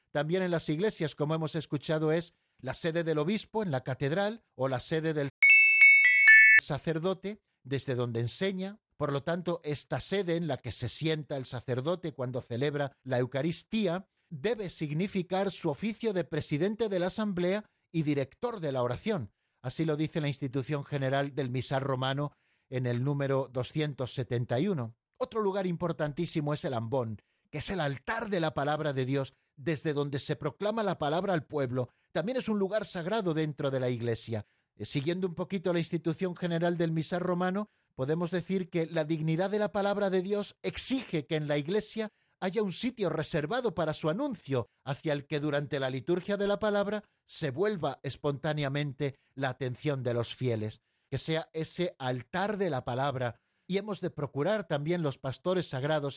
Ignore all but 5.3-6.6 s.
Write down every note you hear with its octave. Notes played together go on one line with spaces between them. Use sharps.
C#7
E7
C#7
B6
A6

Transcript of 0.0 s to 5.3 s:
también en las iglesias, como hemos escuchado, es la sede del obispo en la catedral o la sede del